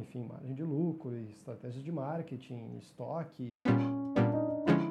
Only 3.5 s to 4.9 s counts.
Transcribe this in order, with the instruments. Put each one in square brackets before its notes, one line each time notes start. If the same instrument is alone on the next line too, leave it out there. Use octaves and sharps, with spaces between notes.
[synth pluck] A#2 G3 B3 [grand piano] C#4
[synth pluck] A#2 G3 B3 [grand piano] D4
[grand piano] D#4
D#4
[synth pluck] D3 F3 G#3 C#4 [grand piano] E4